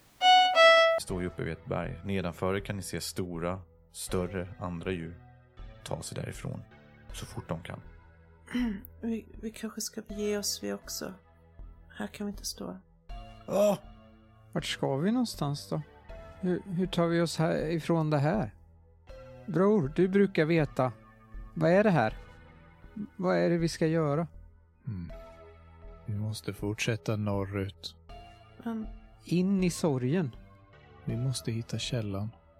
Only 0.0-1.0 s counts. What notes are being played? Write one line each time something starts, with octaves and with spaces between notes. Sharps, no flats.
F#5
E5